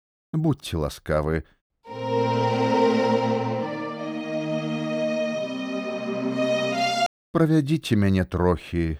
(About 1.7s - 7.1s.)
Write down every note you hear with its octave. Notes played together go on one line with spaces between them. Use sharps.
A#2 A3 C4 A#4
D#3 A#3 D5
D#5
C3 G3 A#3
D#5
F5